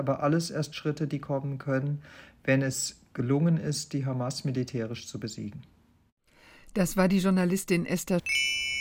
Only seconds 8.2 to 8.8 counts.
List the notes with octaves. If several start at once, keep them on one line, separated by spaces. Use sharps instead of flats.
C#7 D7 E7 F#7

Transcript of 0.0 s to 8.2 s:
aber alles erst Schritte, die kommen können, wenn es gelungen ist, die Hamas militärisch zu besiegen. Das war die Journalistin Esther